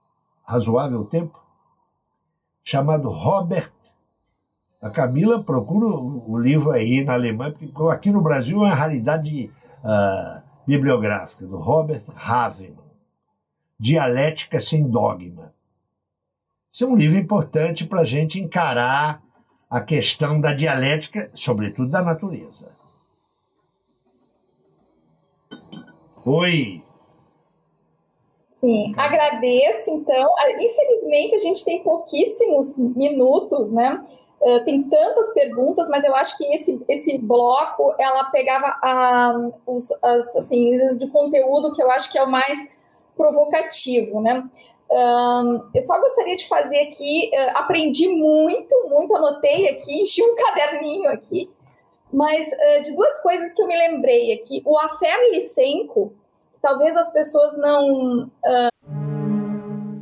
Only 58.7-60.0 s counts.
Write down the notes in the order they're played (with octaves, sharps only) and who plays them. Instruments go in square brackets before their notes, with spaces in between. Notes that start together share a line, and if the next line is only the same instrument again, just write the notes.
[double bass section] D3 G#3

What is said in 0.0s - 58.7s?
razoável tempo, chamado Robert a Camila procura o, livro aí na Alemanha, porque aqui no Brasil é uma raridade uh, bibliográfica, do Robert Havemann, Dialética sem Dogma. Esse é um livro importante para a gente encarar a questão da dialética, sobretudo da natureza. Oi. Sim, agradeço então. Infelizmente a gente tem pouquíssimos minutos, né? Uh, tem tantas perguntas, mas eu acho que esse, esse bloco ela pegava a, os, as, assim, de conteúdo que eu acho que é o mais provocativo, né? Eu só gostaria de fazer aqui, uh, aprendi muito, muito, anotei aqui, enchi um caderninho aqui, mas uh, de duas coisas que eu me lembrei aqui. O Afer Licenco, talvez as pessoas não,